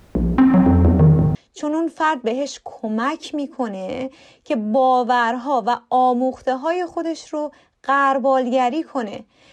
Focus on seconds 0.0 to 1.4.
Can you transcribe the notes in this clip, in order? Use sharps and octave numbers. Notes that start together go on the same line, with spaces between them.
A#1
C4
F#3
F2
E2
D#3
D1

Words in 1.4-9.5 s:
چون اون فرد بهش کمک می‌کنه که باورها و آموخته های خودش رو قربالگری کنه.